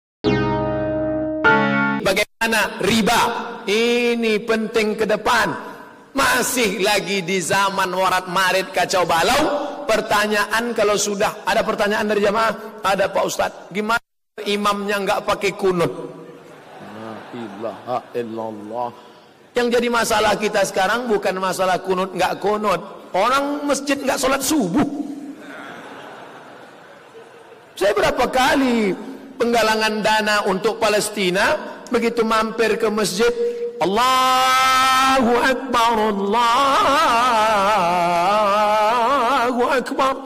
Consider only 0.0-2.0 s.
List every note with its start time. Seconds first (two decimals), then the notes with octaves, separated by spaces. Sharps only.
0.24 C2 G#2 D#4
1.44 C#3 G#3 C#4 A4 F6 F#6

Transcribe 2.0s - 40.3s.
Bagaimana riba? Ini penting ke depan masih lagi di zaman warat marit kacau balau. Pertanyaan kalau sudah ada pertanyaan dari jamaah? Ada Pak Ustadz. Gimana imamnya nggak pakai kunut? Ilaha illallah yang jadi masalah kita sekarang bukan masalah kunut nggak kunut. Orang masjid nggak sholat subuh. Saya berapa kali penggalangan dana untuk Palestina begitu mampir ke masjid Allahu Akbar Allahu Akbar.